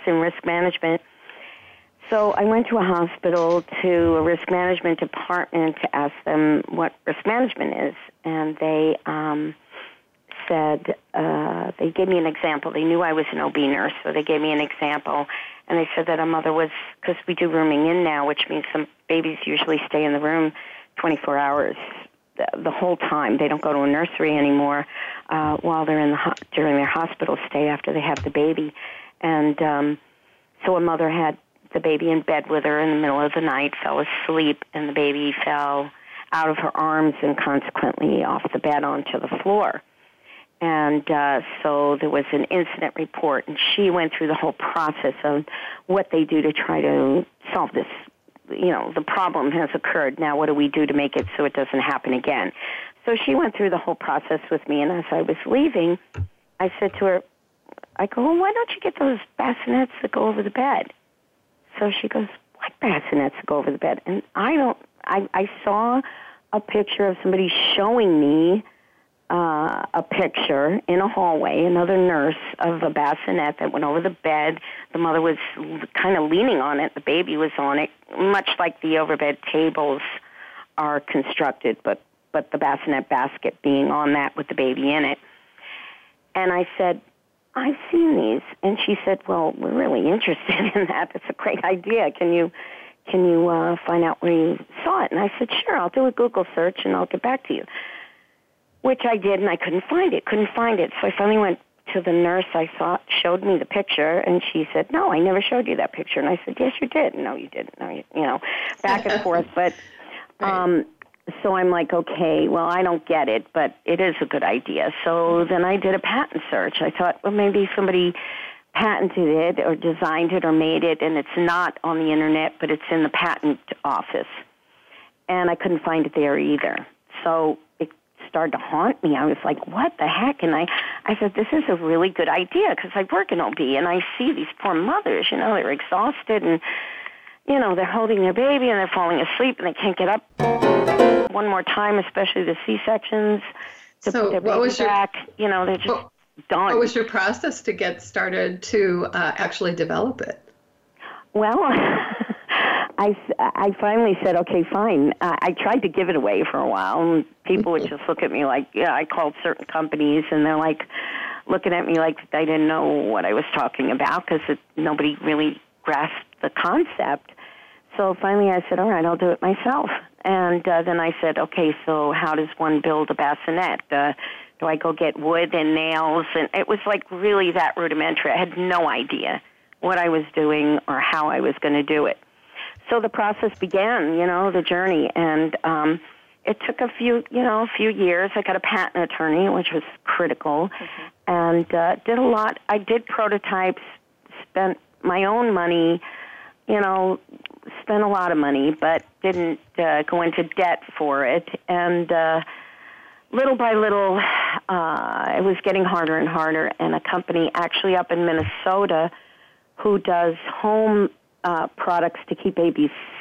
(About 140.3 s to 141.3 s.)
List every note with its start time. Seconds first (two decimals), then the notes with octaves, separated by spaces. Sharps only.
140.40 D2 A#3
140.62 C3 F3 G#3 A3 C#4
140.86 F2 G4 E5 G#5
140.99 A3 A#3 C4 F4 B4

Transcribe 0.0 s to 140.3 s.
in risk management. So I went to a hospital to a risk management department to ask them what risk management is, and they um, said uh, they gave me an example. They knew I was an OB nurse, so they gave me an example, and they said that a mother was because we do rooming in now, which means some babies usually stay in the room 24 hours the, the whole time. They don't go to a nursery anymore uh, while they're in the during their hospital stay after they have the baby, and um, so a mother had the baby in bed with her in the middle of the night, fell asleep, and the baby fell out of her arms and consequently off the bed onto the floor. And uh, so there was an incident report, and she went through the whole process of what they do to try to solve this. You know, the problem has occurred. Now, what do we do to make it so it doesn't happen again? So she went through the whole process with me, and as I was leaving, I said to her, I go, well, why don't you get those bassinets that go over the bed? So she goes, what bassinets that go over the bed? And I don't, I, I saw a picture of somebody showing me uh, a picture in a hallway, another nurse of a bassinet that went over the bed. The mother was kind of leaning on it. The baby was on it, much like the overbed tables are constructed, but but the bassinet basket being on that with the baby in it. And I said, I've seen these. And she said, Well, we're really interested in that. That's a great idea. Can you can you uh, find out where you saw it? And I said, Sure, I'll do a Google search and I'll get back to you. Which I did, and I couldn't find it. Couldn't find it. So I finally went to the nurse I saw showed me the picture, and she said, "No, I never showed you that picture." And I said, "Yes, you did." No, you didn't. No, you, you know, back and forth. But um, so I'm like, okay, well, I don't get it, but it is a good idea. So then I did a patent search. I thought, well, maybe somebody patented it or designed it or made it, and it's not on the internet, but it's in the patent office. And I couldn't find it there either. So started to haunt me. I was like, what the heck? And I, I said, this is a really good idea because I work in OB and I see these poor mothers, you know, they're exhausted and you know, they're holding their baby and they're falling asleep and they can't get up